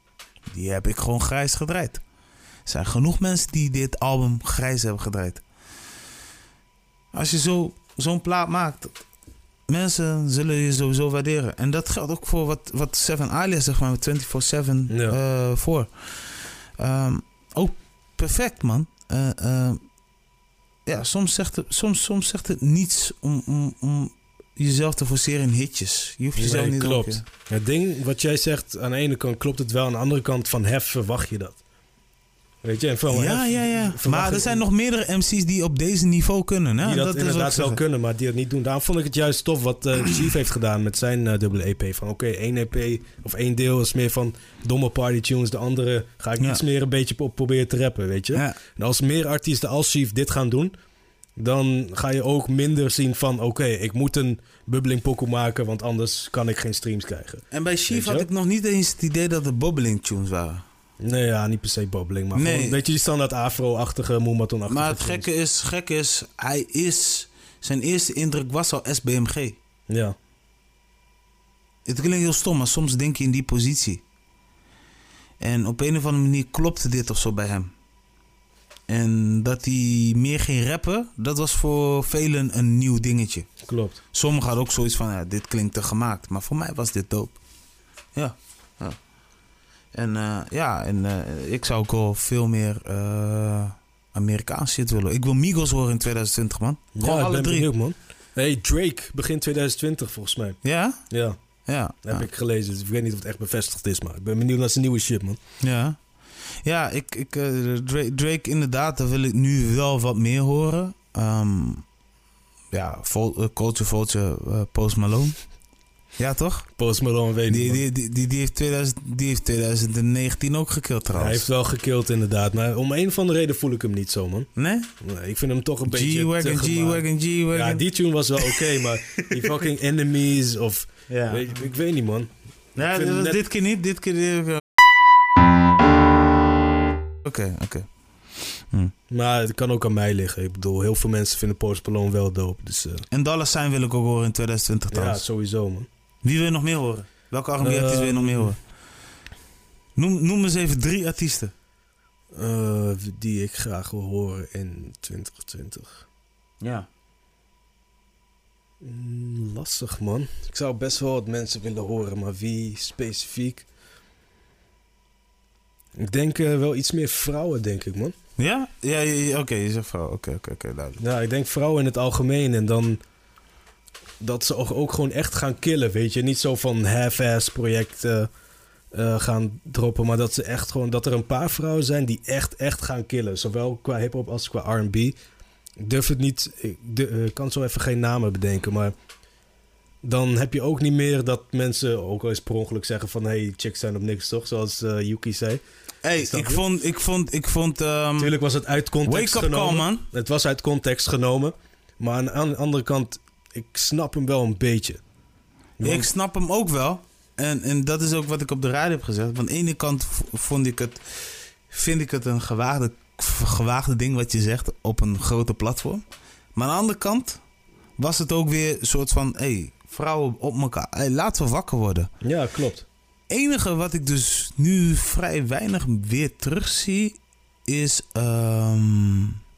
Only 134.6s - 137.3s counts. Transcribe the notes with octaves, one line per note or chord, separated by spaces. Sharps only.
B5
F2
D#2 D3